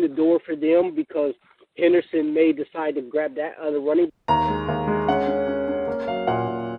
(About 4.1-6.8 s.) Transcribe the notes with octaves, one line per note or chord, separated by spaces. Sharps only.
D#2 A#5
G#3
D#2
G#3
C#4 F#5
C#4
C#4
C#4
A#3
F#3 F5
A#2 F#5
A#2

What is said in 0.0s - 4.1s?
the door for them because Henderson may decide to grab that other running